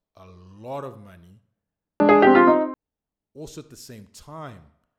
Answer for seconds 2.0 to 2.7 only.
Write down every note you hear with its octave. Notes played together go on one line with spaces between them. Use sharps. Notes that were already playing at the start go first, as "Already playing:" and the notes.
Already playing: G#3 D4
G#4
C4 G4
F4
D#4